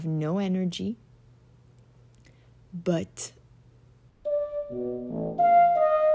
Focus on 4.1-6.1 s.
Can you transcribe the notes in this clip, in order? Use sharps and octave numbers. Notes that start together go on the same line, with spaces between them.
D5
B2
A1
F5
D#5